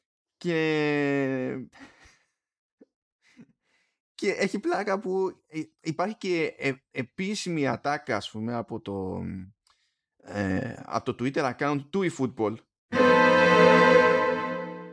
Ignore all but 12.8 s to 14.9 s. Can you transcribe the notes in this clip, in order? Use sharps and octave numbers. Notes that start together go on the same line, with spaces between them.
F3 B3 D#4 A4 B4 C5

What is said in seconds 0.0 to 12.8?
και και έχει πλάκα που υπάρχει και ε, επίσημη ατάκα ας πούμε από το, ε, από το Twitter account του eFootball